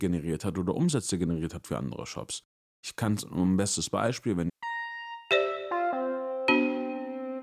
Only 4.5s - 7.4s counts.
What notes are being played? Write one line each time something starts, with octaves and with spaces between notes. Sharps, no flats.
A#5
G4 C5 D5 E5
F4
C4
B3 D4 F#4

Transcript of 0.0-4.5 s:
generiert hat oder Umsätze generiert hat für andere Shops. Ich kann ein bestes Beispiel, wenn